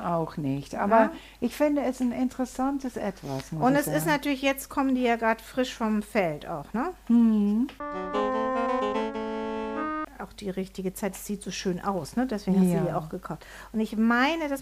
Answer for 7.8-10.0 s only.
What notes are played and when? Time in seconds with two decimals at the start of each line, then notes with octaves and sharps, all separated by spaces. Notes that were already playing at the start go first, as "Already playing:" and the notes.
Already playing: D4
7.93 F#3
8.13 G#3 C4
8.34 A3
8.55 A#3
8.68 B3
8.81 G#3
8.94 A3 C#4
9.15 A3
9.76 D#4